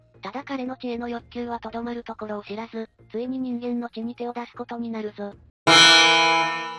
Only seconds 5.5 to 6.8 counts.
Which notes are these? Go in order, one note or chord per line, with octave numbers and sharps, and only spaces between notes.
E3 A#3